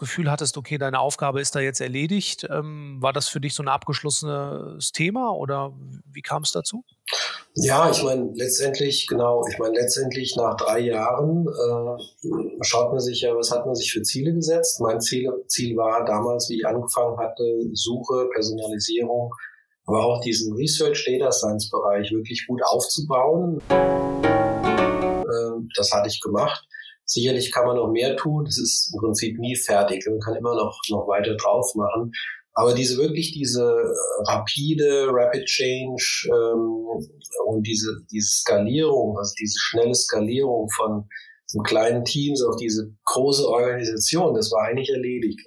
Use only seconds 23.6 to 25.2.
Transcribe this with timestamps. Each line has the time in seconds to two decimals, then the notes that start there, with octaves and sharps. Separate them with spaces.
23.70 C#3 E3 F#3 E4
24.23 A2 D#3 C#4 A#4
24.64 A3 F4 F#4
24.77 F#3 A3 D4 D#4
25.01 F#3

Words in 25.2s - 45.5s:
Äh, das hatte ich gemacht. Sicherlich kann man noch mehr tun. Das ist im Prinzip nie fertig. Man kann immer noch, noch weiter drauf machen. Aber diese wirklich diese rapide, rapid Change ähm, und diese, diese Skalierung, also diese schnelle Skalierung von so kleinen Teams auf diese große Organisation, das war eigentlich erledigt.